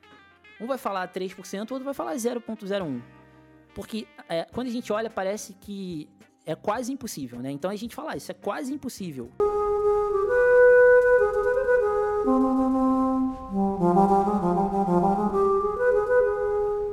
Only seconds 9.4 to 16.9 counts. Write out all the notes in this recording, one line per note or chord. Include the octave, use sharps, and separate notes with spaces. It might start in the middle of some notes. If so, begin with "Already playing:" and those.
Already playing: G#4
G#4
G4
B4
B4
G#4
G#4
B4
C5
B4
G#4
C4
C4
C4
C4
G3
F3
G3
G3
G#3
F3
G3
G3
F3
G3
G#3
G4
G#4
B4
G#4
B4
G#4